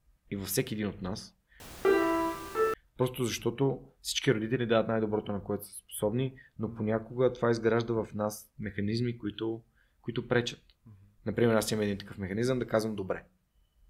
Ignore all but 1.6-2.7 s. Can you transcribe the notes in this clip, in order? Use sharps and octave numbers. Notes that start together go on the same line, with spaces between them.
E4 G4
A4